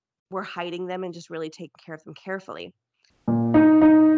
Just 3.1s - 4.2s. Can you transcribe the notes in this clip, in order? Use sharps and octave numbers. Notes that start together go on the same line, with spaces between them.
A#2
D#4
D#4